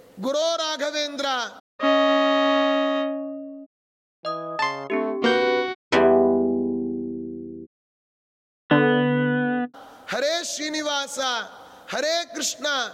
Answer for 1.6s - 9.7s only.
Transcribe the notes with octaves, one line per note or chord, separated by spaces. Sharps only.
C#4 D#5
E3 D#5 D#6
C#3 A5 C6
A3 C4 D4 G4
A#3 F#4 B4 G6
E2 E3 G3 G#3 B3 G#5
D3 B3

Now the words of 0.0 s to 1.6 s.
ಗುರೋ ರಾಘವೇಂದ್ರ,